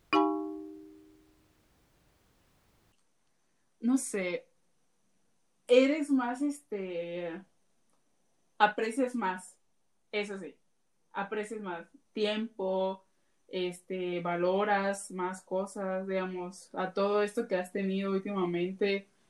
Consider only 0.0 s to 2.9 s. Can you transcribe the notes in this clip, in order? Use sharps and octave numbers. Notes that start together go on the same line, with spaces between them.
D#4 G4 F5 G#5 B5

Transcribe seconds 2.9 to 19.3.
no sé, eres más, este, aprecias más, eso sí, aprecias más tiempo, este, valoras más cosas, digamos, a todo esto que has tenido últimamente,